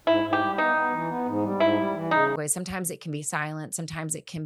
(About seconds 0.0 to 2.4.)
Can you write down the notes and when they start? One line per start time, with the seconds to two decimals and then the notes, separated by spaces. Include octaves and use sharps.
0.07 G#2 E4
0.24 G#2
0.33 G4
0.41 G3
0.58 B3 D#4
0.76 B3
0.92 E3
1.10 B3
1.26 G#2
1.43 G3
1.60 G#2 E4
1.77 G3
1.94 E3
2.11 C#3 D#4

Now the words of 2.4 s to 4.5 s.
ways. Sometimes it can be silent. Sometimes it can